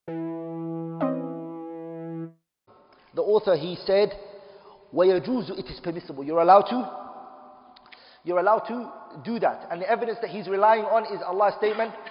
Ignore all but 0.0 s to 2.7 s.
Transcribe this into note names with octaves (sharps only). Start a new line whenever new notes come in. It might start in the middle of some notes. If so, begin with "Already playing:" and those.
E3
C4 C#4 D#5